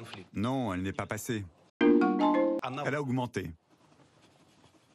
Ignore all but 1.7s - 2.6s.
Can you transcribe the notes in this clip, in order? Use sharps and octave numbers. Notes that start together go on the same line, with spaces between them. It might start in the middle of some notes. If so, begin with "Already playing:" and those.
A#3 B3 D4 E4 F4 A#4
G3 F#5 C#6
D4 D#5 G#5 A5 C6
E4 C5